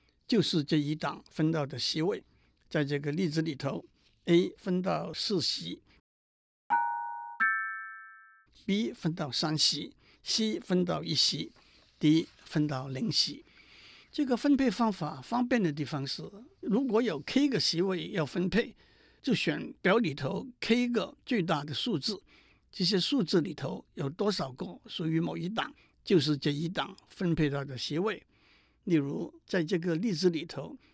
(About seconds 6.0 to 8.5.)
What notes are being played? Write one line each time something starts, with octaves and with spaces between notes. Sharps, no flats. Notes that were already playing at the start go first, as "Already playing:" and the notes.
G#5 A#5 F#6
E6 G6 A6 C#7